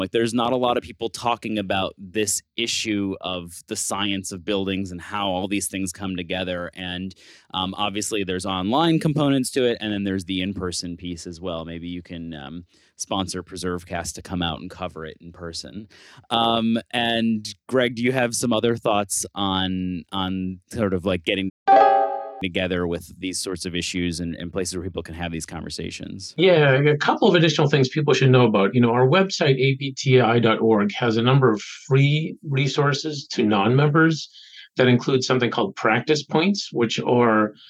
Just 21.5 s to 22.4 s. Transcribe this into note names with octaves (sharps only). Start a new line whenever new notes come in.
C#4 G4 G#4 E5